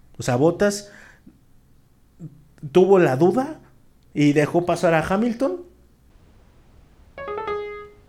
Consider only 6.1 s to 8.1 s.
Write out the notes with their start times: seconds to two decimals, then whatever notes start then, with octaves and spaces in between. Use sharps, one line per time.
7.18 C#5
7.28 G#4
7.38 A4
7.47 G#4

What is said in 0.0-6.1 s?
O sea, Bottas tuvo la duda y dejó pasar a Hamilton